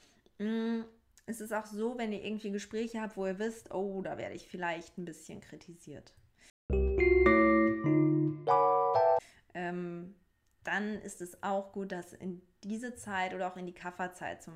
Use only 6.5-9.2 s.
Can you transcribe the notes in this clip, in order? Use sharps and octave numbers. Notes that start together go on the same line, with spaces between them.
C2 G4
C2 F4 F#4 C7
A3 E4 C#5 D6 A#6 C7
D3 D#4 F4
A#4 C#5 F#5 G#5 B5 D6
B4 E5 G5 A5